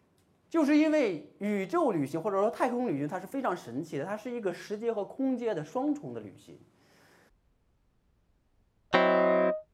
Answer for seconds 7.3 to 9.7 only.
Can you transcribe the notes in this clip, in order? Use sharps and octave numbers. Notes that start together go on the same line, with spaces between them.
F#3 C4 E4 D#5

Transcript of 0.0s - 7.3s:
就是因为宇宙旅行或者说太空旅行，它是非常神奇的，它是一个时间和空间的双重的旅行。